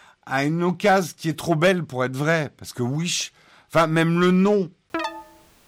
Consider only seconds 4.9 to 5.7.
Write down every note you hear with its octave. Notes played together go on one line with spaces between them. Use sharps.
E4 D#5 A5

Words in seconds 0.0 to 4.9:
à une occasion qui est trop belle pour être vraie. Parce que Wish, enfin, même le nom